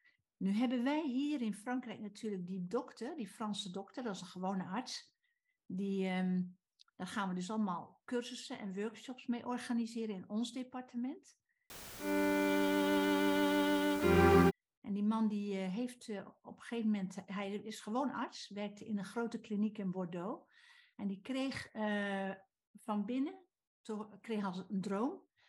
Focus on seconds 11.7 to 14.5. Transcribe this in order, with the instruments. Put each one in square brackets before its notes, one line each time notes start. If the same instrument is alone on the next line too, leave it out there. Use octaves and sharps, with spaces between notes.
[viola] G3 D4
[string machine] F2 G4 [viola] G3 F4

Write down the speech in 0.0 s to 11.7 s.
nu hebben wij hier in Frankrijk natuurlijk die dokter, die Franse dokter, dat is een gewone arts. Die, um, daar gaan we dus allemaal cursussen en workshops mee organiseren in ons departement.